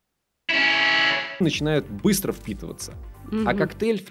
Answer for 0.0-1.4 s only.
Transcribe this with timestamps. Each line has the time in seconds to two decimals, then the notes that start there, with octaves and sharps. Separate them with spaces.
0.50 C#4 E4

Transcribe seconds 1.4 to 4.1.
начинают быстро впитываться. Угу. А коктейль в